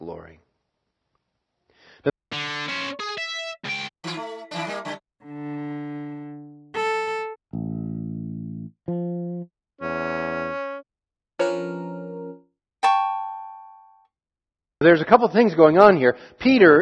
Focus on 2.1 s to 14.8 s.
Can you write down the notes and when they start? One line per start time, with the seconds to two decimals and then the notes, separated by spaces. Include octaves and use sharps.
2.32 D3
2.68 C#4 C5
3.00 G#4
3.18 E5
3.65 C#2 G5
4.04 D#3 F4
4.17 A3
4.51 D#3 E3 D4
4.67 G3 A#3
4.85 C#3 G3
5.25 D3
6.75 A4
7.53 A1
8.88 F3
9.81 E2 C#4
11.39 F3 C#4 D4 A#4 B4 C#5
12.83 G5 A5 C#6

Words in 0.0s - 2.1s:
glory. Now